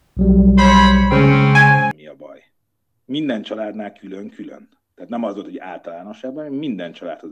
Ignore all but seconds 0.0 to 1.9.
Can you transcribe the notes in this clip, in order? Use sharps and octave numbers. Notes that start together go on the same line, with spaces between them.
B1 F#3 G3
C5 C#5 B5
C#3 G#3 C4 C#4 C5
G#5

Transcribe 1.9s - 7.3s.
mi a baj. Minden családnál külön-külön. Tehát nem az volt, hogy általánosságban, minden családhoz